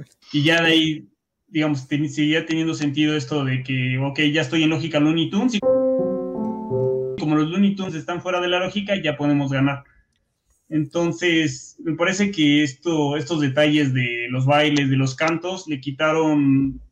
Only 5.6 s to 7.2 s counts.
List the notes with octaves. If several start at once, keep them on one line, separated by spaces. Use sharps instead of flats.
C4
F#3
A3
C3